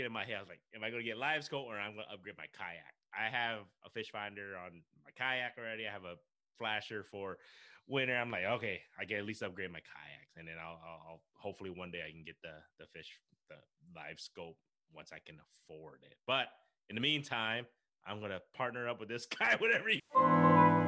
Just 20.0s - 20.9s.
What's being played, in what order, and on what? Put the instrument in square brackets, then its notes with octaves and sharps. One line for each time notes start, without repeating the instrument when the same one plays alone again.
[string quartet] G#2 E3 B3 D4 [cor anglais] C5
[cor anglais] C5
B4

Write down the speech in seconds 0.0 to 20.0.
in my head, I was like, am I gonna get live scope or I'm gonna upgrade my kayak? I have a fish finder on my kayak already. I have a flasher for winter. I'm like, okay, I can at least upgrade my kayaks, and then I'll, I'll, I'll hopefully one day I can get the the fish the live scope once I can afford it. But in the meantime, I'm gonna partner up with this guy whenever he